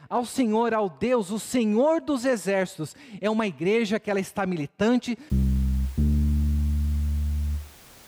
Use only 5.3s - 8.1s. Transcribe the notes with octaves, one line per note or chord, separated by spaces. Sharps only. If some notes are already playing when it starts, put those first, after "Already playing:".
C2
D2